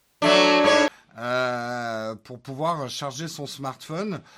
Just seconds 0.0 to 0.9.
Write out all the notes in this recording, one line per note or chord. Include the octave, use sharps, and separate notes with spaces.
F#3 A3 D4
G#2 D4 C#5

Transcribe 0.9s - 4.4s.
euh, pour pouvoir charger son smartphone.